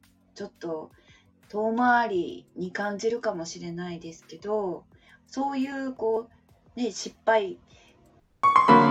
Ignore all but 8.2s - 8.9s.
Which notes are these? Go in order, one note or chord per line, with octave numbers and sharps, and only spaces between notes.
C#6
C6
D3 F#3 A#3 B5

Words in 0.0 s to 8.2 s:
ちょっと遠回りに感じるかもしれないですけど、そういうこう、ね、失敗、